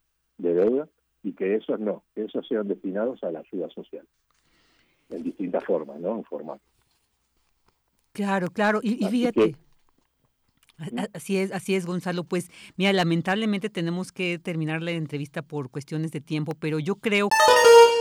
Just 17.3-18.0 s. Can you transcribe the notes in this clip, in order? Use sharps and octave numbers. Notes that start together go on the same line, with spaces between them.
A5
D#5
B4
A#5
A#4